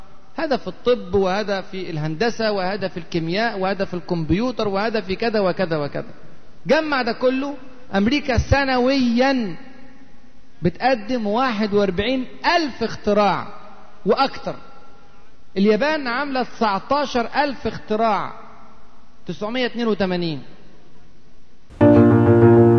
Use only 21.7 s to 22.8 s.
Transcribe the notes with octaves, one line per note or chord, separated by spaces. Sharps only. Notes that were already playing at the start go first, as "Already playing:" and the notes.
A#2 D4
A#2
A#2
A#2
A#2
A#2